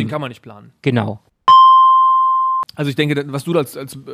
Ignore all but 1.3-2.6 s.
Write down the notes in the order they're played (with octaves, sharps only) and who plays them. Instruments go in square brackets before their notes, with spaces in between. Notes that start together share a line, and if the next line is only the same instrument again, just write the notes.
[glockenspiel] C6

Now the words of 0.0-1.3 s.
Den kann man nicht planen. Genau.